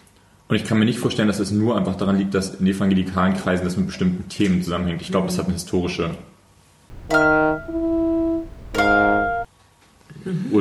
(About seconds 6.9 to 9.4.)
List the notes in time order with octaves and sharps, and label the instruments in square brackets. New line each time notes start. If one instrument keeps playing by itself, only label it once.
[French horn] D#3 [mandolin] E5 F6
[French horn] E4
[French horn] G#2 [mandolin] A#4 F5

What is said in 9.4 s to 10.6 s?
mhm.